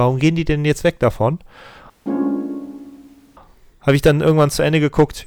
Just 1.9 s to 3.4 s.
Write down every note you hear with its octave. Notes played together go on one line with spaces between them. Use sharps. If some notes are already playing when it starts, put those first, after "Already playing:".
G#3 A3 C#4 D4 F4 C#5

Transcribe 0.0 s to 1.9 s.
Warum gehen die denn jetzt weg davon?